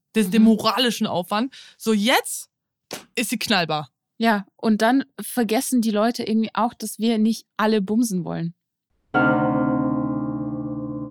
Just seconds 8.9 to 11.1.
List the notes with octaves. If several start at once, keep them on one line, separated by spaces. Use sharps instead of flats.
D2 C3 D#3 F#5 F6